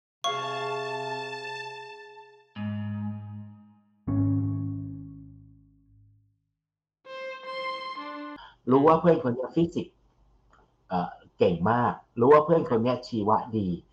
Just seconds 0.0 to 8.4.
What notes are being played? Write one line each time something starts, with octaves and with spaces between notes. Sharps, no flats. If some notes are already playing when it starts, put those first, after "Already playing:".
C3 G#4 F5 A5 C#6
G#2
G#1 C#4
C5
C6
D4